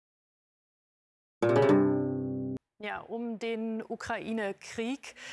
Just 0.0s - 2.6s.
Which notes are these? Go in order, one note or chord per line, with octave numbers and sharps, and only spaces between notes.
A#2
C3
C#3
C3
G2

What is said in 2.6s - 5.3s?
Ja, um den Ukraine-Krieg